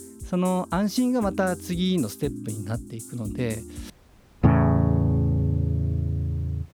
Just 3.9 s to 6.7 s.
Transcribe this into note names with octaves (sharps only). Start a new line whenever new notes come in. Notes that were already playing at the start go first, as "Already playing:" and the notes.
E2 A2 C#3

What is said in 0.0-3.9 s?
その安心がまた次のステップになっていくので